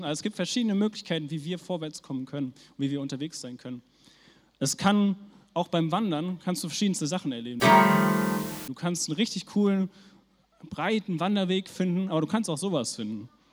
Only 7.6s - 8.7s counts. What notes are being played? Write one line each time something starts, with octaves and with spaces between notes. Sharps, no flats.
D#3 F3 G3 A3 G4 C#5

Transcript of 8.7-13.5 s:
Du kannst einen richtig coolen, breiten Wanderweg finden, aber du kannst auch sowas finden.